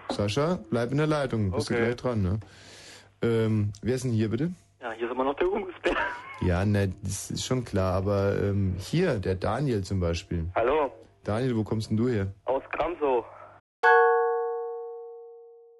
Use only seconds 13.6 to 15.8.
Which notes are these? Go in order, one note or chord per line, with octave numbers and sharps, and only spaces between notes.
A#4 F#5 A5 C#6 F#6 G#6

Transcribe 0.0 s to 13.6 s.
Sascha, bleib in der Leitung, bist du Okay. gleich dran, ne? Ähm, wer ist denn hier bitte? Ja, hier ist immer noch der Humusbär. Ja, ne, das ist schon klar, aber ähm, hier, der Daniel zum Beispiel. Hallo, Daniel, wo kommst denn du her? aus Kramsow.